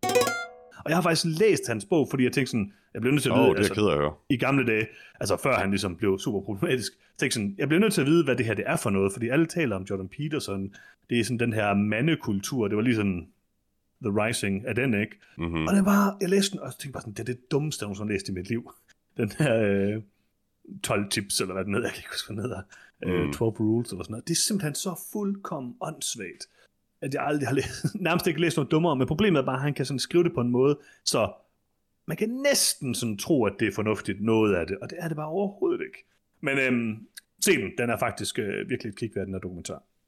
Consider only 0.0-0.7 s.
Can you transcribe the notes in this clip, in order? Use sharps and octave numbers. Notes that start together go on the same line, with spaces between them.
F#4
G4
B4
C#5
F5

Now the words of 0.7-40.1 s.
Og jeg har faktisk læst hans bog, fordi jeg tænkte sådan, jeg blev nødt til at Åh, vide, oh, det jeg ked at høre. i gamle dage, altså før han ligesom blev super problematisk, tænkte jeg sådan, jeg bliver nødt til at vide, hvad det her det er for noget, fordi alle taler om Jordan Peterson, det er sådan den her mandekultur, det var lige sådan The Rising af den, ikke? Mm-hmm. Og det var, jeg læste den, og tænkte bare sådan, det er det dummeste, jeg nogensinde har læst i mit liv. Den her, øh, 12 tips, eller hvad den hedder, jeg kan ikke huske, hvad den hedder, mm. 12 rules, eller sådan noget. Det er simpelthen så fuldkommen åndssvagt, at jeg aldrig har læst, nærmest ikke læst noget dummere, men problemet er bare, at han kan sådan skrive det på en måde, så man kan næsten sådan tro, at det er fornuftigt, noget af det, og det er det bare overhovedet ikke. Men øhm, se den, den er faktisk øh, virkelig et kig værd, den her dokumentar.